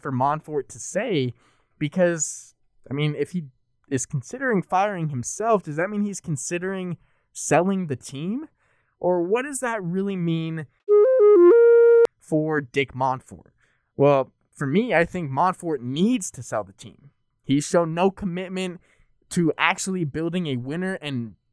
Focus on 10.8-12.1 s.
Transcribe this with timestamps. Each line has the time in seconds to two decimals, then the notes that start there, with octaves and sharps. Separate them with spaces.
10.89 G#4
11.04 C5
11.19 G#4
11.36 F4
11.51 A#4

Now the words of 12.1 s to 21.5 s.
for Dick Monfort? Well, for me, I think Monfort needs to sell the team. He's shown no commitment to actually building a winner and